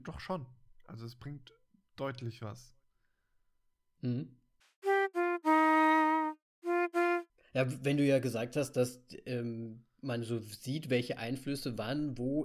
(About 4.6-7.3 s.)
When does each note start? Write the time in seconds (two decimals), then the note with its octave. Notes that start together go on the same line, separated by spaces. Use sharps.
4.84 G4
5.15 F4
5.44 D#4
6.64 F4
6.94 F4